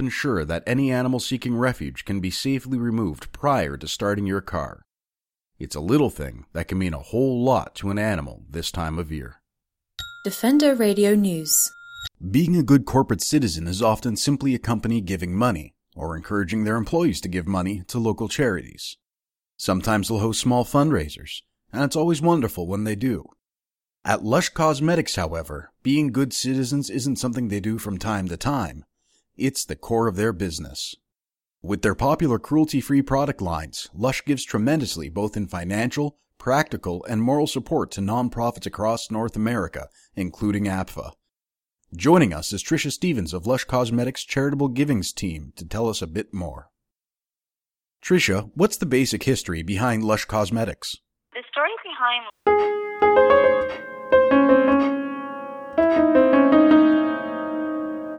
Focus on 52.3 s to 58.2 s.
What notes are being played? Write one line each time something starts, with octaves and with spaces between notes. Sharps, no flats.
G#4
G#4
C5
C#5
C5
C5
C#4
C4
C#4
E4
D#4
C4
C#4
D#4
D#4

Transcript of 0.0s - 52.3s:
ensure that any animal seeking refuge can be safely removed prior to starting your car. It's a little thing that can mean a whole lot to an animal this time of year. Defender Radio News. Being a good corporate citizen is often simply a company giving money or encouraging their employees to give money to local charities. Sometimes they'll host small fundraisers, and it's always wonderful when they do. At Lush Cosmetics, however, being good citizens isn't something they do from time to time. It's the core of their business. With their popular cruelty-free product lines, Lush gives tremendously both in financial, practical, and moral support to nonprofits across North America, including APFA. Joining us is Tricia Stevens of Lush Cosmetics Charitable Givings team to tell us a bit more. Tricia, what's the basic history behind Lush Cosmetics? The story behind